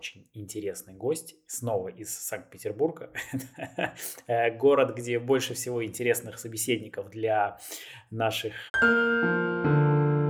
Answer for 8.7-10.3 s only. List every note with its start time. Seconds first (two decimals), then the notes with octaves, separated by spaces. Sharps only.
8.74 G6
8.82 A#3 F6
9.23 F3
9.64 D3